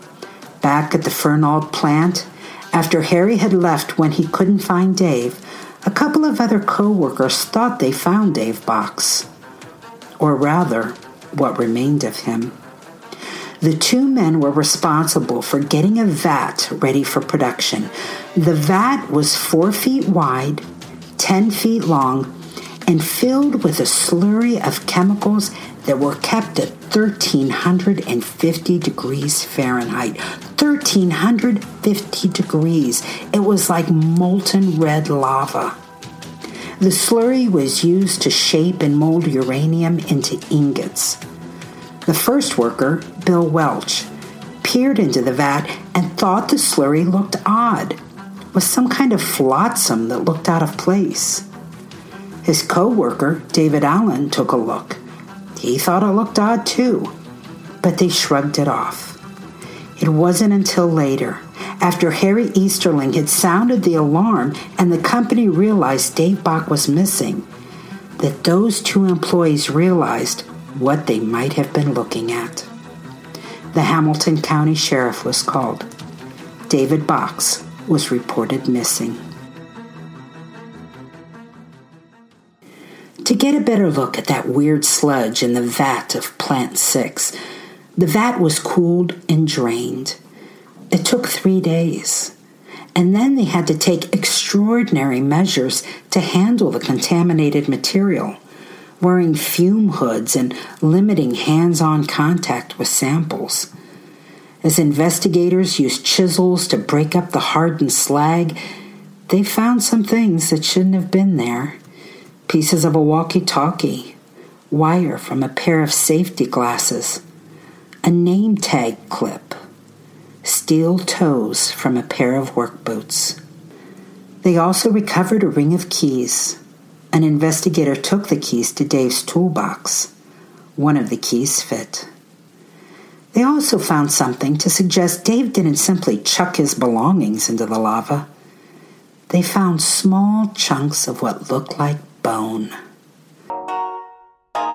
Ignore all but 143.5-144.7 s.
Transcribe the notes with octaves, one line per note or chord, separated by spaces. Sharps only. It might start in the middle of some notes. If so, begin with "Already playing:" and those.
Already playing: D#3 F#3 A#3
F#4 A#4
D#3 A#3 F4 G#4